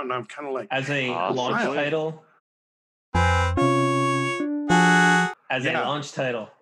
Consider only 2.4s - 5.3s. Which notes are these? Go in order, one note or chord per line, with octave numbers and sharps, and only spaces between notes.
F2 C4 B4 G#5
C3 C#4 F4 C#5
D4
F3 F#4 G#4 A4